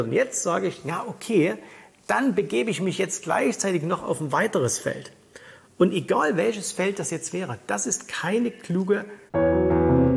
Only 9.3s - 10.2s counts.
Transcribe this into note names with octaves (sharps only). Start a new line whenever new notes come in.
E2 C#5
F#3
E2
C3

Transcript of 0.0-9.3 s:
Und jetzt sage ich, ja, okay, dann begebe ich mich jetzt gleichzeitig noch auf ein weiteres Feld. Und egal welches Feld das jetzt wäre, das ist keine kluge